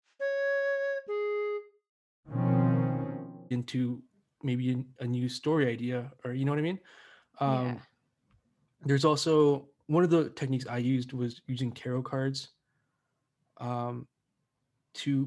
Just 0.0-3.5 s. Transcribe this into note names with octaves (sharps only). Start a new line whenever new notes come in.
C#5
G#4
B2 D#3 F3 C4 C#4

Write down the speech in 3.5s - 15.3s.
into maybe a, new story idea or you know what I mean? Um, yeah. There's also one of the techniques I used was using tarot cards um, to